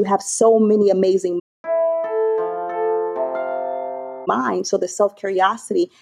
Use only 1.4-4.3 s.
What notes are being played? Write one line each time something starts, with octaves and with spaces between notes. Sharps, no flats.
E4
A4
F3
A4
C3
F5